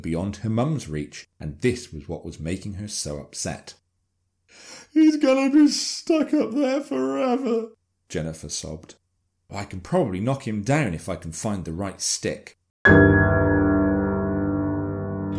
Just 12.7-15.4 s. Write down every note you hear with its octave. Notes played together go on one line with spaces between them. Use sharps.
G1 D#2 G4 G#6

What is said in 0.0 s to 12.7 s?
beyond her mum's reach, and this was what was making her so upset. He's gonna be stuck up there forever, Jennifer sobbed. I can probably knock him down if I can find the right stick,